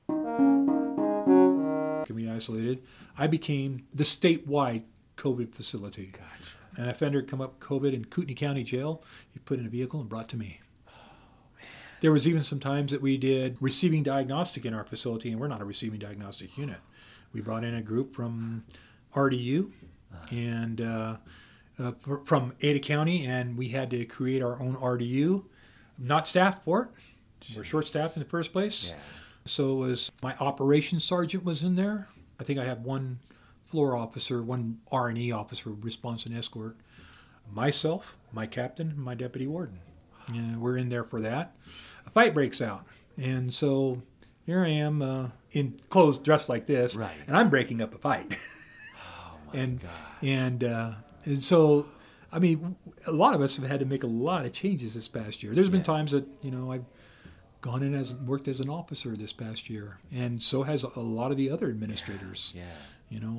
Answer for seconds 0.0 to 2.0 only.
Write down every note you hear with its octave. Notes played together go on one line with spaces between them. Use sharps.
D#4
A#3
C#4
A#3 D#4
G#3 D#4
F#3 C#4
D#3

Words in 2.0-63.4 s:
can be isolated, I became the statewide COVID facility. Gotcha. An offender come up COVID in Kootenai County Jail, he put in a vehicle and brought to me. Oh, there was even some times that we did receiving diagnostic in our facility, and we're not a receiving diagnostic unit. We brought in a group from RDU and uh, uh, from Ada County, and we had to create our own RDU. Not staffed for it. We're short staffed in the first place. Yeah. So it was my operations sergeant was in there. I think I had one floor officer, one R and E officer, response and escort. Myself, my captain, my deputy warden. Yeah, we're in there for that. A fight breaks out, and so here I am uh, in clothes dressed like this, Right. and I'm breaking up a fight. And God. and uh, and so I mean, a lot of us have had to make a lot of changes this past year. There's been times that you know I've gone in as worked as an officer this past year, and so has a lot of the other administrators. Yeah. You know,